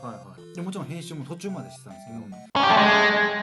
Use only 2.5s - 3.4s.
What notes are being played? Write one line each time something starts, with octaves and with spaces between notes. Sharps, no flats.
C#4
G4
A3
G#3